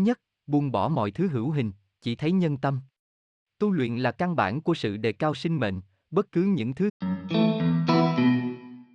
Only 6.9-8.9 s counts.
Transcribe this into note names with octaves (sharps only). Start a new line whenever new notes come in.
F#2
E3 A3
E2
E3 B3 E4
B2